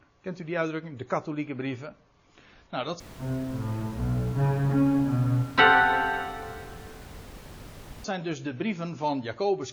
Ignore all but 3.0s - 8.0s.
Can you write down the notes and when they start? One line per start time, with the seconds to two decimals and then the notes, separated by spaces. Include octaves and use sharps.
3.16 C3
3.54 A2
3.95 B1
4.36 C#3
4.73 C#4
5.05 B2
5.58 F4 G4 A4 F5 F#5